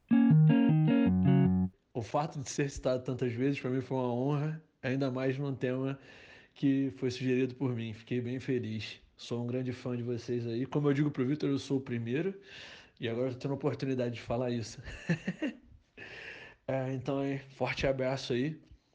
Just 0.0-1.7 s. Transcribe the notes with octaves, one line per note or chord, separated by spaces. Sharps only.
A#3 C#4
D#3
A#3 C#4
D#3
A#3 C#4
F#2
C#3 F#3
F#2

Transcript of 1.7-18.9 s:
O fato de ser citado tantas vezes para mim foi uma honra, ainda mais num tema que foi sugerido por mim. Fiquei bem feliz. Sou um grande fã de vocês aí. Como eu digo pro Vitor, eu sou o primeiro. E agora eu tô tendo a oportunidade de falar isso. É, então, aí, forte abraço aí.